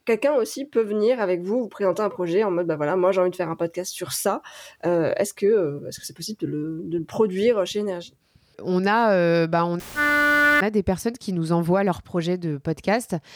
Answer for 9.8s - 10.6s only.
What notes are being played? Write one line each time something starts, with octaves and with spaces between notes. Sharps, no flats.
D4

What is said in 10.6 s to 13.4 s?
a des personnes qui nous envoient leur projet de podcast.